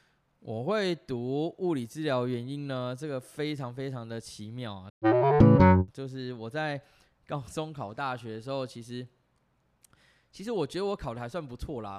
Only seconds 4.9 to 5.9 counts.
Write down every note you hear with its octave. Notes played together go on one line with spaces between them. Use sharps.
A2
B2
C#3
D3
A2 C#3 E3
F#2 F#3